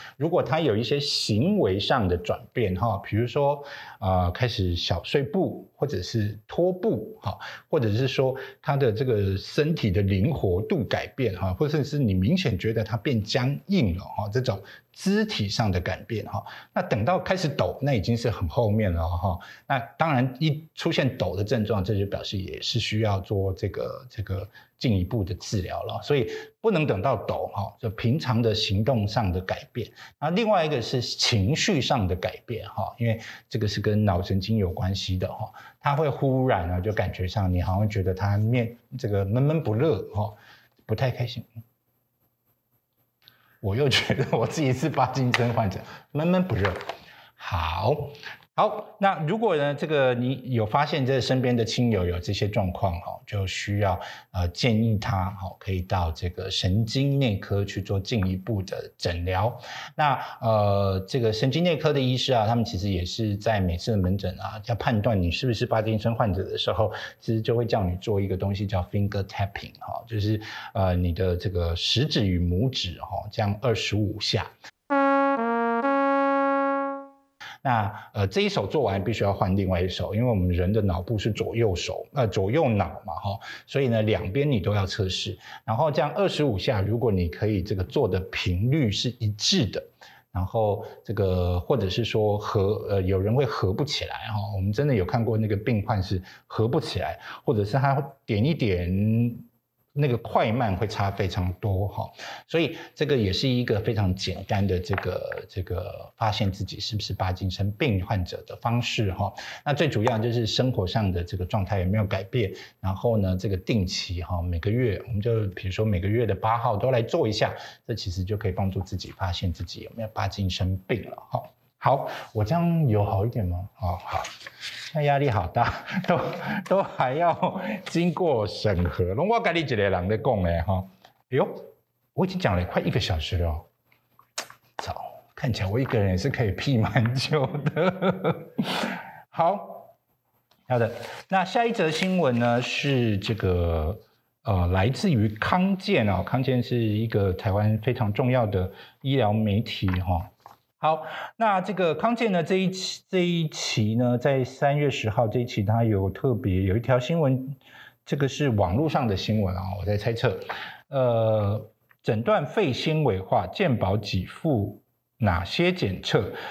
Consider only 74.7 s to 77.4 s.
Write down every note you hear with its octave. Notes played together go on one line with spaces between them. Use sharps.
C#4
A#3
C#4